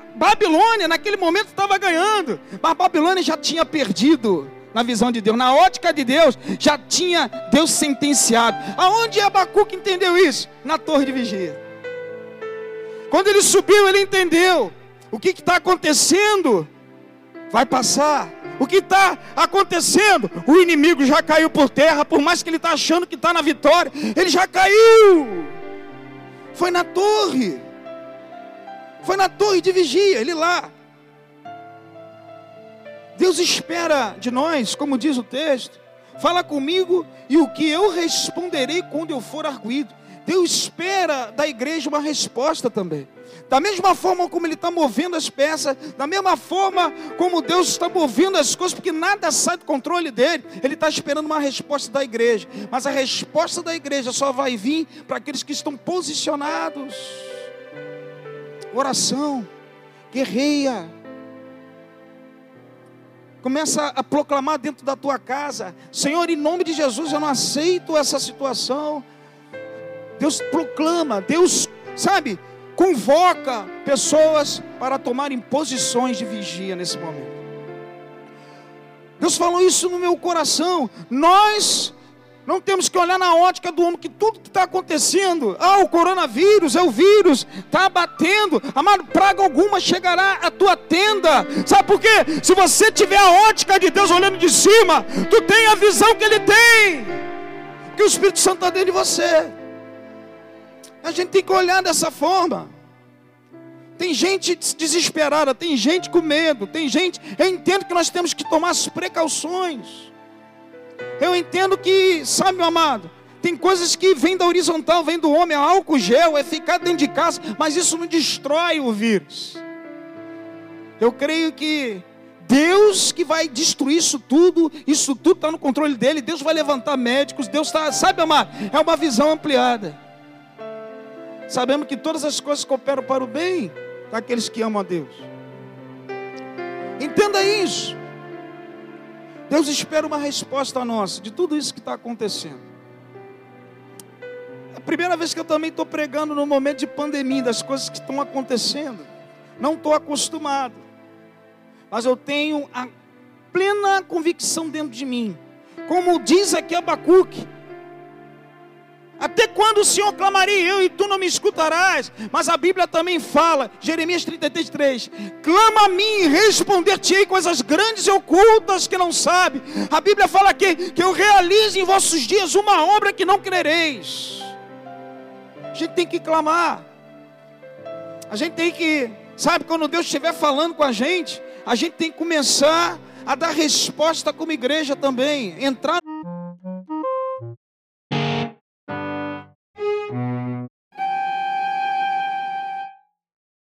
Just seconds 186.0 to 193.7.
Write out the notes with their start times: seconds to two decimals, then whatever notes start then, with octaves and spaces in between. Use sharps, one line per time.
186.04 D#4
186.23 F3
186.62 F#3
186.89 D#4
187.03 C5
187.40 A#2
188.12 D3 A#3 G#4
188.88 G2 D3 B3 D4
189.78 G#4
190.13 B2
190.97 G5 G#5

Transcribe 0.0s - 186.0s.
Babilônia naquele momento estava ganhando. Mas Babilônia já tinha perdido na visão de Deus, na ótica de Deus, já tinha Deus sentenciado. Aonde Abacuque entendeu isso? Na torre de vigia. Quando ele subiu, ele entendeu o que está acontecendo vai passar. O que está acontecendo? O inimigo já caiu por terra, por mais que ele está achando que está na vitória, ele já caiu. Foi na torre. Foi na torre de vigia, ele lá. Deus espera de nós, como diz o texto, fala comigo e o que eu responderei quando eu for arguído. Deus espera da igreja uma resposta também. Da mesma forma como Ele está movendo as peças, da mesma forma como Deus está movendo as coisas, porque nada sai do controle dele, Ele está esperando uma resposta da igreja. Mas a resposta da igreja só vai vir para aqueles que estão posicionados. Oração, guerreia. Começa a proclamar dentro da tua casa: Senhor, em nome de Jesus, eu não aceito essa situação. Deus proclama, Deus, sabe, convoca pessoas para tomarem posições de vigia nesse momento. Deus falou isso no meu coração. Nós não temos que olhar na ótica do homem que tudo que está acontecendo, ah, o coronavírus, é o vírus, está batendo, amado, praga alguma chegará à tua tenda. Sabe por quê? Se você tiver a ótica de Deus olhando de cima, tu tem a visão que Ele tem, que o Espírito Santo está dentro de você. A gente tem que olhar dessa forma. Tem gente desesperada, tem gente com medo, tem gente. Eu entendo que nós temos que tomar as precauções. Eu entendo que, sabe, meu amado, tem coisas que vêm da horizontal, vêm do homem, é álcool gel, é ficar dentro de casa, mas isso não destrói o vírus. Eu creio que Deus que vai destruir isso tudo, isso tudo está no controle dele, Deus vai levantar médicos, Deus está, sabe, amado, é uma visão ampliada. Sabemos que todas as coisas cooperam para o bem daqueles que amam a Deus. Entenda isso. Deus espera uma resposta nossa de tudo isso que está acontecendo. É a primeira vez que eu também estou pregando no momento de pandemia, das coisas que estão acontecendo. Não estou acostumado. Mas eu tenho a plena convicção dentro de mim. Como diz aqui Abacuque, até quando o Senhor clamaria eu e tu não me escutarás? Mas a Bíblia também fala, Jeremias 33, clama a mim e responder-te-ei coisas grandes e ocultas que não sabe. A Bíblia fala aqui que eu realize em vossos dias uma obra que não crereis. A gente tem que clamar. A gente tem que, sabe, quando Deus estiver falando com a gente, a gente tem que começar a dar resposta como igreja também, entrar